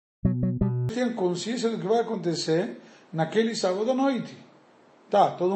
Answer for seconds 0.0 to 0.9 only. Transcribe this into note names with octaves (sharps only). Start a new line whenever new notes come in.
B2 F#3
F#3
B2 G3